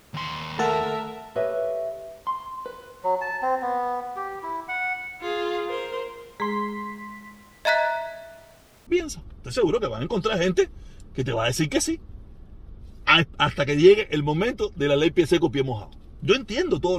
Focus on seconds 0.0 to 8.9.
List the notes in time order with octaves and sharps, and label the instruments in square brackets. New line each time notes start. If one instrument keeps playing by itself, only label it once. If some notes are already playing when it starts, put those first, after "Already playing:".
[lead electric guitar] D#2 C6
[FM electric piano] A3 A4 F#5 [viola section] A#4 E5 [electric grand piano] A5
[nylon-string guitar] G4 A4 B4 C#5 D#5 E5
[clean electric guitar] C6
B4
[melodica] F#3
A5
C4
B3
G4
E4
F#5
[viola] F4 G#4
A#4 C5
[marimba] G#3 G#4 A#5 [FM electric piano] C6 B6
[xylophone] D#5 E5 A#5 F#6 B6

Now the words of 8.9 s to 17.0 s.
piensa. Estoy seguro que van a encontrar gente que te va a decir que sí. Hasta que llegue el momento de la ley pie seco, pie mojado. Yo entiendo todos